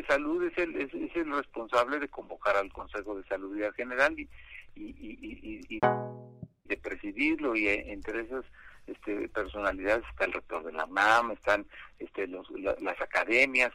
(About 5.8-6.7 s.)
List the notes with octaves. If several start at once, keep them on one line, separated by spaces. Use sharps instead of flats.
B2 G#3 F#5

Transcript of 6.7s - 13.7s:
de presidirlo y entre esas este, personalidades, está el rector de la UNAM, están este, los, las academias,